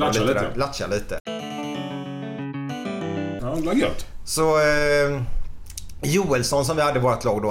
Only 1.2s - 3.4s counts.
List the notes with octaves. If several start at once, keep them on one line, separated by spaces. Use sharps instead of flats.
E3 A3
D3
A3
D3
D4
D3
C#3 F#3
C#3
C#3
A3
C#3
C#3
D3 B3
A2 G3
G2 E3
D4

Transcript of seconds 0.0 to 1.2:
Latchar lite. Latchar lite.